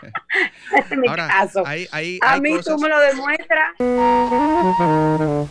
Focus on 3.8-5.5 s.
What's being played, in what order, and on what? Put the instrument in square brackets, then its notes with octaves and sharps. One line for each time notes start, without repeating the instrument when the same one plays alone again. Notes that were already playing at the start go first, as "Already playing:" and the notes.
Already playing: [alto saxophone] B3
[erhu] A#5
[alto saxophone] B3 [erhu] A#5
[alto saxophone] D4
D#4
F4
F#3
F3
D#3
D#3
D3